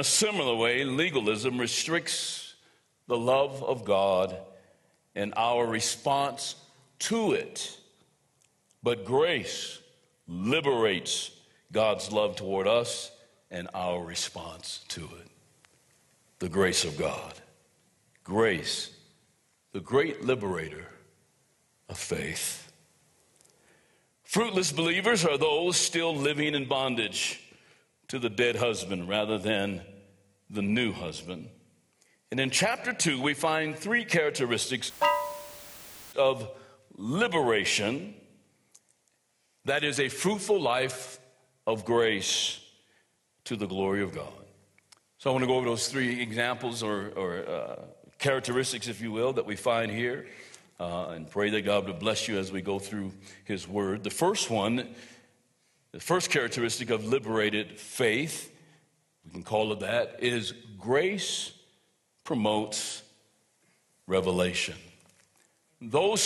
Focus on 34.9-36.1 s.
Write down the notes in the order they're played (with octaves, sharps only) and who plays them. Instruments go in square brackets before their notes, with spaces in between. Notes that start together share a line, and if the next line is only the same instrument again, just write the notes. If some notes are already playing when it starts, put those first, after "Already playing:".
[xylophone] D5 A#5 B5 D#6 B6 F7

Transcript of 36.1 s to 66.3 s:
of liberation that is a fruitful life of grace to the glory of God. So I want to go over those three examples or, or uh, characteristics, if you will, that we find here uh, and pray that God would bless you as we go through His Word. The first one the first characteristic of liberated faith, we can call it that, is grace promotes revelation. Those